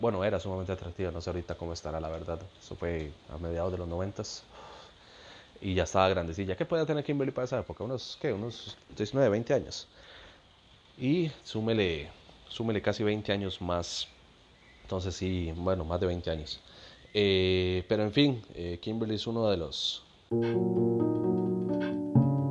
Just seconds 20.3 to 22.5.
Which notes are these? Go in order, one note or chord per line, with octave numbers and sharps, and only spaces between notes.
A#2
F#3
A#2
D#4
F#3
F#3
D4
D4
C#3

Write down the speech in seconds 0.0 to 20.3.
Bueno, era sumamente atractiva, no sé ahorita cómo estará la verdad. Eso fue a mediados de los noventas. Y ya estaba grandecilla. ¿Qué podía tener Kimberly para esa época? Unos, ¿qué? Unos 19, 20 años. Y súmele, súmele casi 20 años más. Entonces sí, bueno, más de 20 años. Eh, pero en fin, eh, Kimberly es uno de los